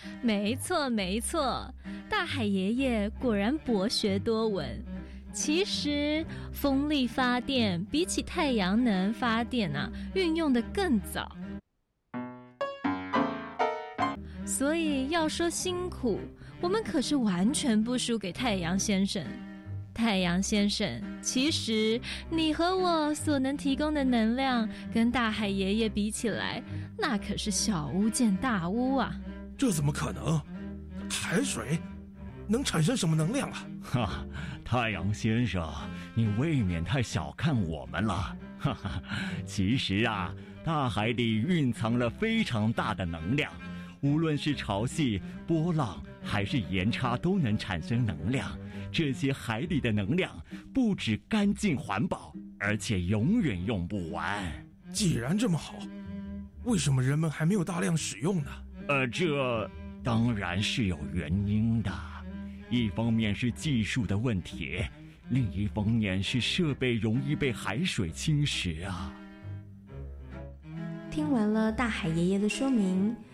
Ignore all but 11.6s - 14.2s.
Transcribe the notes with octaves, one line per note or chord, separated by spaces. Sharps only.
B2
C#5
F#2
E2 C#3 A3 C5 B5 D6
A4 A#4 D#5 F5 F#5
C#2 F#5 C6